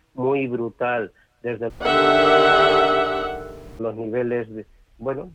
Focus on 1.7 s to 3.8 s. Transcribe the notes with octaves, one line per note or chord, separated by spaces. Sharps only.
D3 D#3 G4 E5 F#5